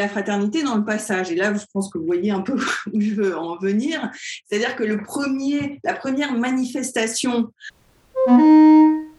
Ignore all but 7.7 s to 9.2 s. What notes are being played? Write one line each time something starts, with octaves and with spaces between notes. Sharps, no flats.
C5
B3
D#4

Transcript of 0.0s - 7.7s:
la fraternité dans le passage. Et là, je pense que vous voyez un peu où je veux en venir. C'est-à-dire que le premier, la première manifestation